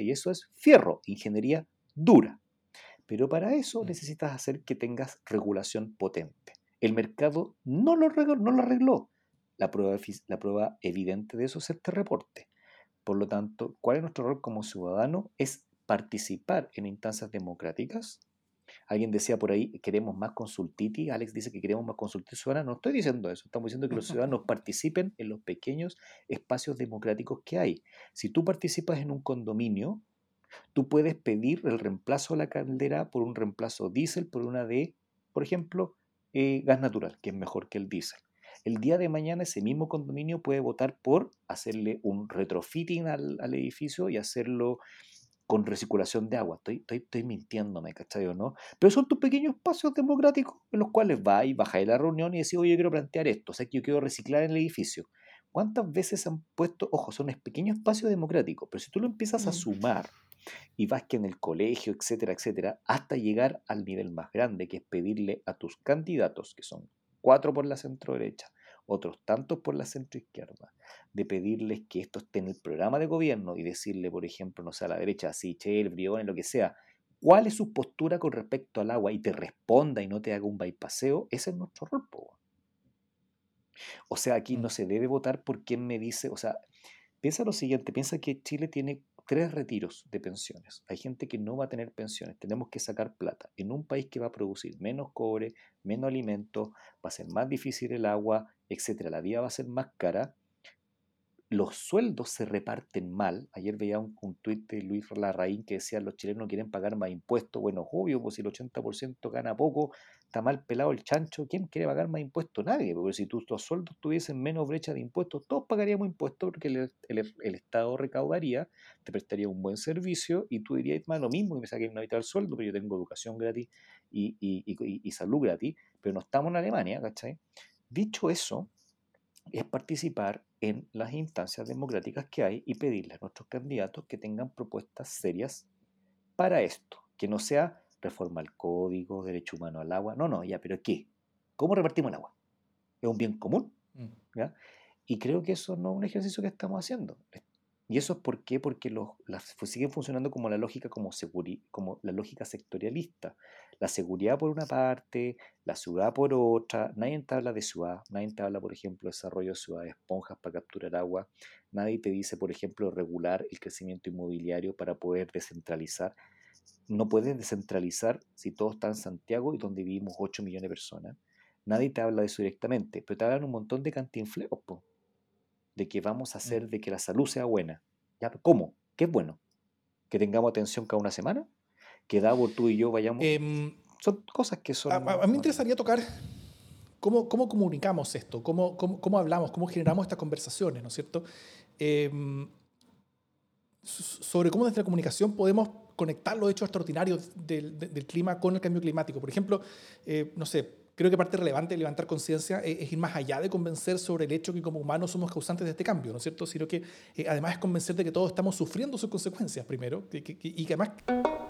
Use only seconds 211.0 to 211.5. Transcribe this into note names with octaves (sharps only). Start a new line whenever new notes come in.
B3
D#4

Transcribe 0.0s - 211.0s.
Y eso es fierro, ingeniería dura. Pero para eso mm. necesitas hacer que tengas regulación potente. El mercado no lo, no lo arregló la prueba, la prueba evidente de eso es este reporte. Por lo tanto, ¿cuál es nuestro rol como ciudadano? Es participar en instancias democráticas. Alguien decía por ahí, queremos más consultitis. Alex dice que queremos más consultitis ciudadana. No estoy diciendo eso. Estamos diciendo que los ciudadanos participen en los pequeños espacios democráticos que hay. Si tú participas en un condominio, tú puedes pedir el reemplazo de la caldera por un reemplazo diésel por una de, por ejemplo, eh, gas natural, que es mejor que el diésel el día de mañana ese mismo condominio puede votar por hacerle un retrofitting al, edificio y hacerlo con recirculación de agua. Estoy, estoy, estoy mintiéndome, ¿cachai o no? Pero son tus pequeños espacios democráticos en los cuales vas y de la reunión y decís, oye, yo quiero plantear esto, o sea, que yo quiero reciclar en el edificio. ¿Cuántas veces han puesto, ojo, son pequeños espacios democráticos, pero si tú lo empiezas a mm. sumar y vas que en el colegio, etcétera, etcétera, hasta llegar al nivel más grande, que es pedirle a tus candidatos, que son cuatro por la centro derecha, otros tantos por la centroizquierda, de pedirles que esto esté en el programa de gobierno y decirle, por ejemplo, no sé, a la derecha, así, che, el Briones, lo que sea, cuál es su postura con respecto al agua y te responda y no te haga un bypaseo, ese es nuestro rol. O sea, aquí no mm. se debe votar por quien me dice, o sea, piensa lo siguiente, piensa que Chile tiene tres retiros de pensiones. Hay gente que no va a tener pensiones, tenemos que sacar plata. En un país que va a producir menos cobre, menos alimento, va a ser más difícil el agua, etcétera, la vida va a ser más cara los sueldos se reparten mal. Ayer veía un, un tuit de Luis Larraín que decía los chilenos no quieren pagar más impuestos. Bueno, obvio, pues si el 80% gana poco, está mal pelado el chancho. ¿Quién quiere pagar más impuestos? Nadie. Porque si tus sueldos tuviesen menos brecha de impuestos, todos pagaríamos impuestos porque el, Estado recaudaría, te prestaría un buen servicio y tú dirías más lo mismo y me saqué una mitad del sueldo, pero yo tengo educación gratis y, y salud gratis, pero no estamos en Alemania, ¿cachai? Dicho eso, es participar en las instancias democráticas que hay y pedirle a nuestros candidatos que tengan propuestas serias para esto, que no sea reforma al código, derecho humano al agua, no, no, ya, pero ¿qué? ¿Cómo repartimos el agua? ¿Es un bien común? Mm. ¿Ya? Y creo que eso no es un ejercicio que estamos haciendo. ¿Y eso es por qué? Porque los, las, siguen funcionando como la lógica como, como la lógica sectorialista. La seguridad por una parte, la ciudad por otra. Nadie te habla de ciudad, nadie te habla, por ejemplo, de desarrollo de ciudades esponjas para capturar agua. Nadie te dice, por ejemplo, regular el crecimiento inmobiliario para poder descentralizar. No puedes descentralizar si todo está en Santiago y donde vivimos 8 millones de personas. Nadie te habla de eso directamente, pero te hablan un montón de cantinfleos, de que vamos a hacer mm. de que la salud sea buena. ¿Ya? ¿Cómo? ¿Qué es bueno? ¿Que tengamos atención cada una semana? ¿Que Davo, tú y yo vayamos? Em, son cosas que son... A, mí me interesaría tocar cómo, cómo comunicamos esto, cómo, cómo, cómo, hablamos, cómo generamos estas conversaciones, ¿no es cierto? Em, sobre cómo desde la comunicación podemos conectar los hechos extraordinarios del, del, clima con el cambio climático. Por ejemplo, eh, no sé, creo que parte relevante de levantar conciencia es, ir más allá de convencer sobre el hecho que como humanos somos causantes de este cambio, ¿no es cierto? Sino que eh, además es convencer de que todos estamos sufriendo sus consecuencias primero y que además